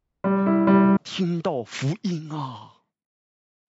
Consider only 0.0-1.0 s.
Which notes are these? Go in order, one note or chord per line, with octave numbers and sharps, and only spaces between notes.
G3
E4
G3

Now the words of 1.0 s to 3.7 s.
听到福音啊！